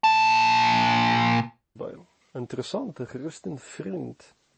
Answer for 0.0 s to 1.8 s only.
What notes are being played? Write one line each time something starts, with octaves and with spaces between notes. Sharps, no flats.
A#2 A5